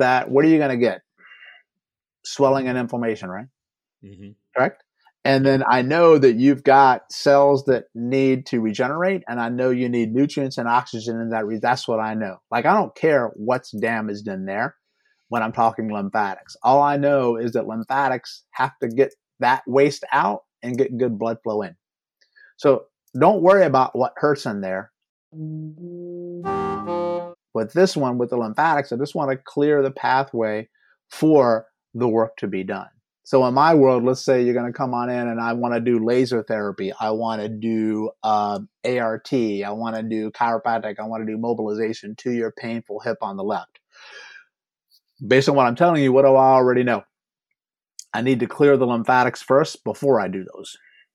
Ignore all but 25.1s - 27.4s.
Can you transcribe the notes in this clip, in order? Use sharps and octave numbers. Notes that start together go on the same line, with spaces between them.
D#3
F3
E2 G#2 G4
F3